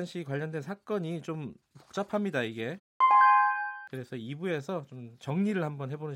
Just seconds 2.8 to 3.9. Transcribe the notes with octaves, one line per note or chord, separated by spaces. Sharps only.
C6
G#5
G6